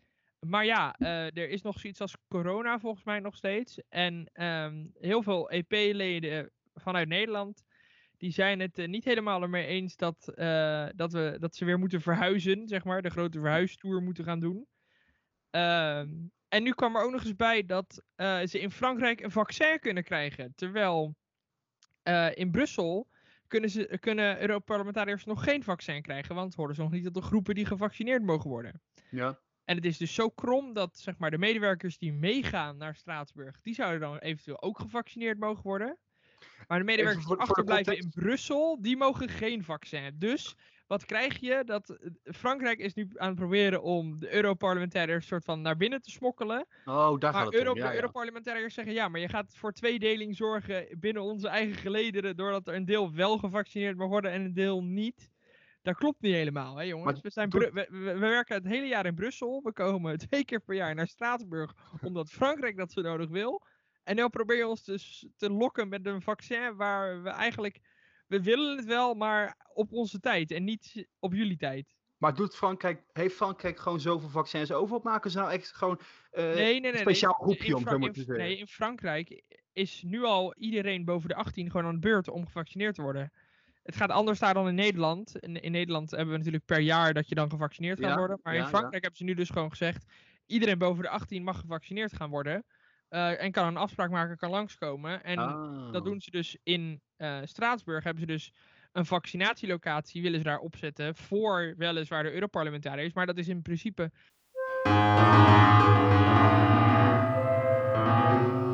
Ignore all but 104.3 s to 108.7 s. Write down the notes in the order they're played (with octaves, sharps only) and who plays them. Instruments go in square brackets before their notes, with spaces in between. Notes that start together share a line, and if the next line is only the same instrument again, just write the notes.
[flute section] C5
[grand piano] G#2 [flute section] D#4
[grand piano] A2 [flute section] G#4
[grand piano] G#2
[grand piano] G#2 [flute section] G#4
[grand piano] G#2
[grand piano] G#2 [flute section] B4
[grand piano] G2
[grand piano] G#2 [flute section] G#4
[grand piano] A2
G2
[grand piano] G#2 [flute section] E5
[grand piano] A2
[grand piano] A#2 [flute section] E5
[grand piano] B2
[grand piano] C3 [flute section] E5
[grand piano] B2
[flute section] C5
E5
[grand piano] A2 [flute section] C5
[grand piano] A#2
B2
[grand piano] C3 [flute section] F#4